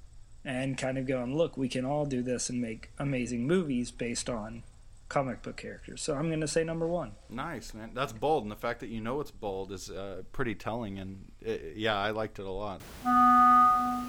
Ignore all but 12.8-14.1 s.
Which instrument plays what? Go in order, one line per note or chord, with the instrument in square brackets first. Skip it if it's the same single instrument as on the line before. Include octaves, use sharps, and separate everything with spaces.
[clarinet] B3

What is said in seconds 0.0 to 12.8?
and kind of going, look, we can all do this and make amazing movies based on comic book characters. So I'm going to say number one. Nice, man. That's bold, and the fact that you know it's bold is uh, pretty telling. And it, yeah, I liked it a lot.